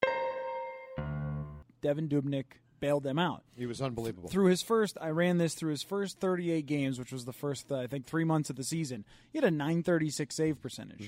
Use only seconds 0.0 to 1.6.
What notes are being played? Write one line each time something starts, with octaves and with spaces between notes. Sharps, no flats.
C5 A#5
D2